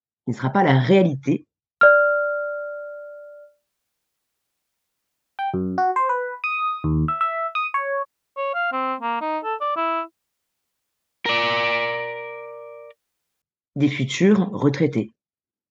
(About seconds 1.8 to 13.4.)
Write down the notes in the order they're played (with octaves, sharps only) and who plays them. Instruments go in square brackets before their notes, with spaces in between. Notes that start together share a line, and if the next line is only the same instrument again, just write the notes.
[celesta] D5 F6
[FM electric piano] G5
F#2
F#4
C5
B4
D#6
D#2
E5
E5
D#6
C#5
[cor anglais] C#5
F5
C4
A#3
D#4
A4
D5
E4
[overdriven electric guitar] A#4 D5